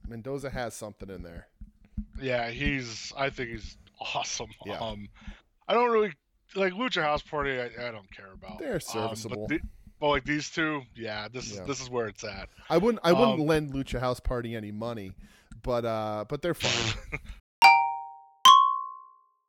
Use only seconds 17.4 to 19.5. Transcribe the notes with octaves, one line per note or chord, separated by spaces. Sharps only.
G5 A#5
C6 C#6